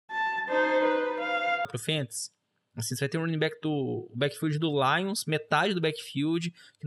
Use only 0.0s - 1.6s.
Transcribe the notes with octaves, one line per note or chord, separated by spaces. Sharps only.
A5
D#4 C5
B4
F5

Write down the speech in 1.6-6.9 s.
pro Fantasy? Assim, você vai ter um running back do backfield do Lions, metade do backfield, que